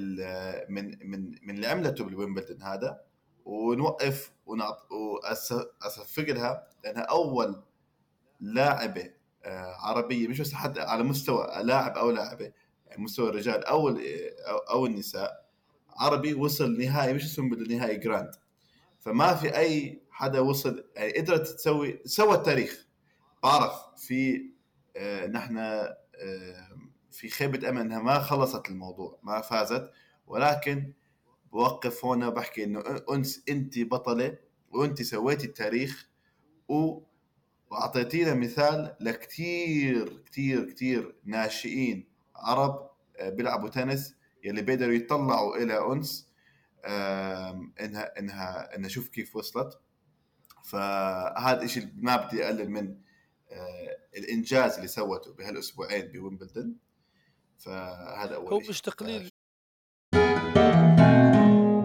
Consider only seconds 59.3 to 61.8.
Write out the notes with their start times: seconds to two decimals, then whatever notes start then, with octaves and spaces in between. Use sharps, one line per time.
60.13 B3 G#4 A#4 G#5
60.36 B4
60.55 A#3 G4 A4 C#5 D#5 F#5
60.73 E3
60.97 B2 A3 C4 F#4 G#5
61.33 A#2 G#3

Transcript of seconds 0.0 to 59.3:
من من من اللي عملته بالويمبلدون هذا ونوقف واصفق لها لأنها أول لاعبة آه، عربية مش بس حتى على مستوى لاعب أو لاعبة مستوى الرجال أو أو النساء عربي وصل نهائي مش اسمه بالنهائي grand فما في أي حدا وصل يعني قدرت تسوي سوى التاريخ. بعرف في آه نحن آه في خيبة امل انها ما خلصت الموضوع ما فازت. ولكن بوقف هنا بحكي إنه أنس أنت بطلة وأنت سويتي التاريخ و وأعطيتينا مثال لكثير كثير كثير ناشئين عرب آه، بيلعبوا تنس يلي بيقدروا يطلعوا إلى أنس إنها إنها إنها شوف كيف وصلت. فهذا الشيء ما بدي أقلل من آه، الإنجاز اللي سوته بهالأسبوعين بويمبلدون فهذا أول هو. مش تقليل.